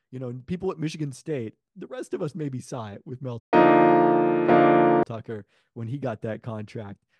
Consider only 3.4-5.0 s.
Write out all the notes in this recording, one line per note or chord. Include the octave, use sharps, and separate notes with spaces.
D3 F3 A#3 D#4
D3 F3 A#3 D#4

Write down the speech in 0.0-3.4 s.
You know, people at Michigan State, the rest of us maybe saw it with Mel